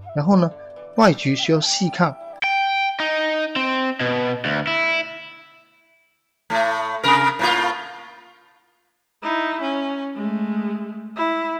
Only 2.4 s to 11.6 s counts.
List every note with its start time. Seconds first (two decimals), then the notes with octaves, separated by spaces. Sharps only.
2.44 G5
3.00 D#4
3.56 C4
4.00 B2
4.45 D2
4.67 E4
6.50 A2 A3
7.03 C3 A#4
7.39 A2 A#3 F4
9.23 D#4 E4
9.61 C#4
10.15 G#3 A3
11.16 E4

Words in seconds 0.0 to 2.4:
然后呢，外局需要细看，